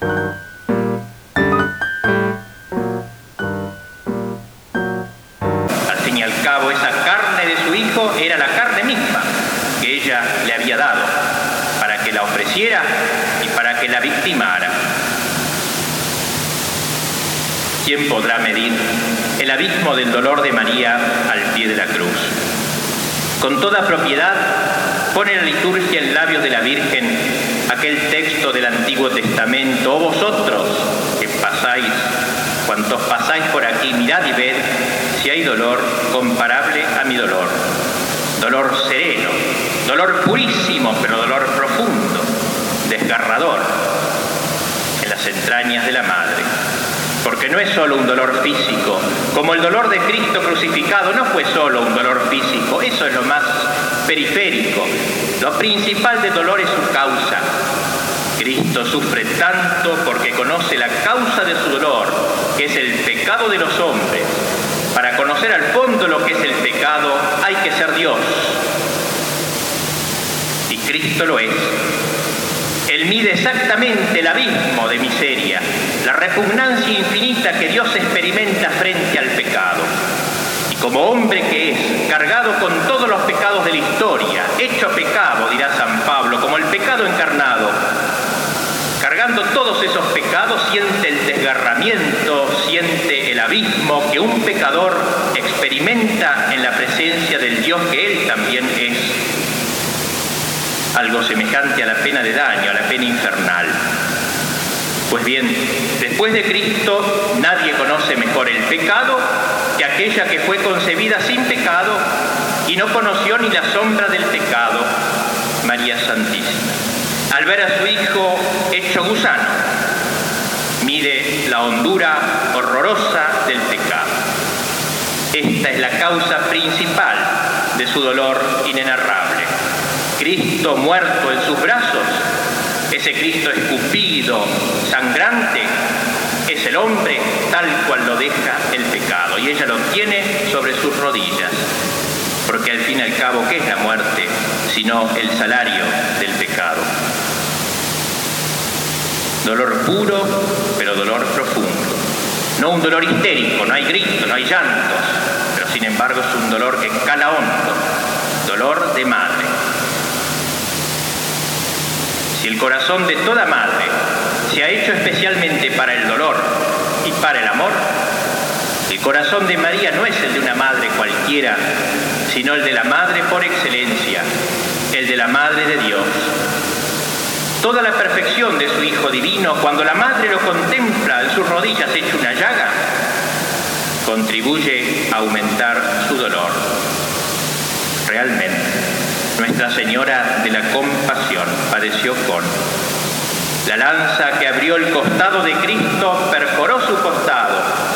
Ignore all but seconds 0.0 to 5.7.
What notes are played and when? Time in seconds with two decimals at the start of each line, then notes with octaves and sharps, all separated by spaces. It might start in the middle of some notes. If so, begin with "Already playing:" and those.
0.02 G2 D#3 F#3 G6
0.09 F#6
0.17 G6
0.69 A#2 G3
1.36 F#2 D3 G3 A6
1.52 D#6
1.59 F#6
1.81 G6
2.04 A2 G3 G6
2.72 A#2 F#3
3.39 G2 D#3 G3 F#6
4.06 A#2 G3
4.75 A#2 F#3 G6
5.41 G2 D#3 F#3